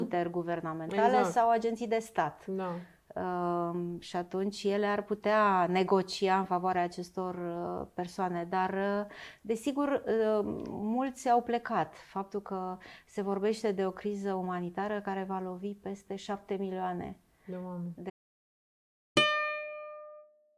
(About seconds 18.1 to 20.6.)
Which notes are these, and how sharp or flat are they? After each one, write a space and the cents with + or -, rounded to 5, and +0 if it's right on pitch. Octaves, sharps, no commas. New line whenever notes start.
D5 +45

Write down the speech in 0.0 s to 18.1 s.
interguvernamentale exact. sau agenții de stat. Da. Uh, și atunci ele ar putea negocia în favoarea acestor uh, persoane, dar uh, desigur uh, mulți au plecat. Faptul că se vorbește de o criză umanitară care va lovi peste șapte milioane de oameni, de,